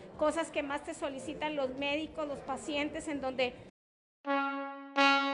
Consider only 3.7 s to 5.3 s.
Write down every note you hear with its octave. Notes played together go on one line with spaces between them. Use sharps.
C#4
C#4